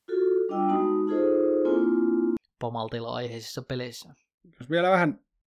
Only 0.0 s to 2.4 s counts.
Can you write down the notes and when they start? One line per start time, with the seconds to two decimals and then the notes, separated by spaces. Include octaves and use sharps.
0.08 F4 F#4 A4
0.49 G3 D4 F4 D#5 G5 E6
0.68 G#3 B3 D#4 F#4 A5 D#6
1.07 D#4 F4 G#4 A4 C5 D#5
1.65 A#3 C4 D4 E4 F4 G#5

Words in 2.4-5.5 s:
pamaltela-aiheisissa peleissä. Jos vielä vähän